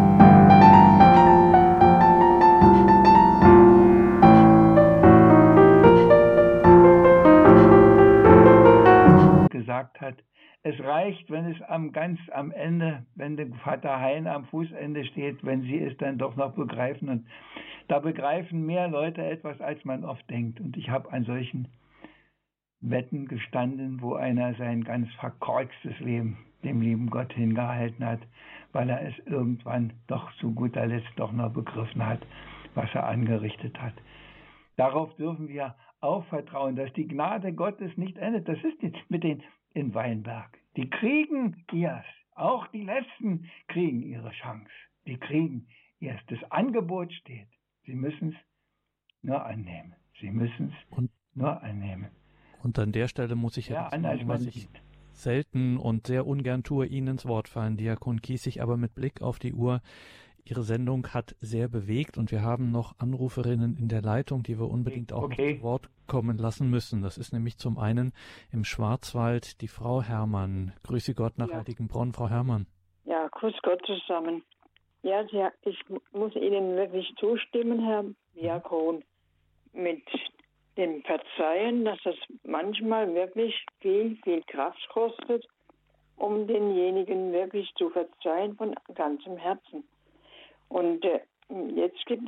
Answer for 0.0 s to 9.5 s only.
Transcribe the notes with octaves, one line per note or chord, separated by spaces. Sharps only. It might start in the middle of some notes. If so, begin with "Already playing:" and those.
Already playing: A1 G2 D3 G5
A1 G2 D3 G5
G5
A5
A#5
A#1 A#2 G5
A#5
A5
F#5
A#1 A#2 G5
A5
A#5
A5
C2 A#2 A5
A5
A5
A#5
C2 A#2 A5
A1 A2 G5
D5
A1 A2 F#4
D#4
G4
A#1 A#2 A#4
D5
D5
A#1 A#2 A5
C5
C5
D#4
A#1 A2 G4
G4
G4
A#1 A2 A4
C5
A#4
F#4
G1 F#2 D#3